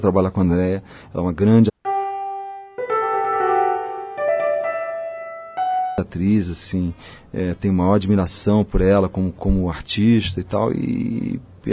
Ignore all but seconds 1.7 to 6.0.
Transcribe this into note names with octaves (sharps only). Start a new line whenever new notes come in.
G4
B4
A4
G4
G4
A4
G4
F#4
G4
D5
E5
D5
E5
F#5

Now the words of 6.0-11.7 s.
atriz, assim, é, tenho maior admiração por ela como, como artista e tal. E, e,